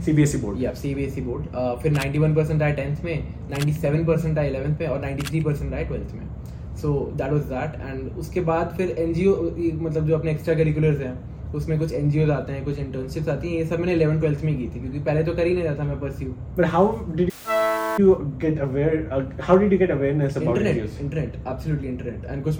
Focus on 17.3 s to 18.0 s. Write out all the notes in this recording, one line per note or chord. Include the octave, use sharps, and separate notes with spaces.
A3 E4 E5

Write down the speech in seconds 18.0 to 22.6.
you get aware how did you get awareness about internet internet absolutely internet and कुछ